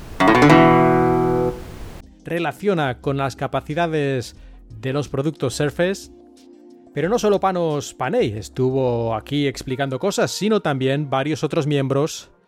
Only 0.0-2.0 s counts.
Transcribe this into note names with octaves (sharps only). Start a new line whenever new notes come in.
F#2
A2
B2
D3
B2 E3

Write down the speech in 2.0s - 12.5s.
relaciona con las capacidades de los productos Surface. Pero no solo Panos Panay estuvo aquí explicando cosas, sino también varios otros miembros